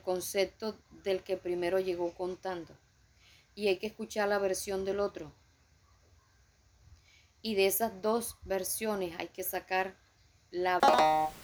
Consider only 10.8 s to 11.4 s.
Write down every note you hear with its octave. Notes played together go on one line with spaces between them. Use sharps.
C#4
D#3
B3
D#3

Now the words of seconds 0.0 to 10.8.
concepto del que primero llegó contando. Y hay que escuchar la versión del otro. Y de esas dos versiones hay que sacar la